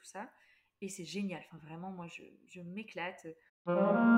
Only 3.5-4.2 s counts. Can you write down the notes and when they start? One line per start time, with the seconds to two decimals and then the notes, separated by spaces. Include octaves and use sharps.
3.68 F3
3.76 G3
3.84 G#3
3.93 A#3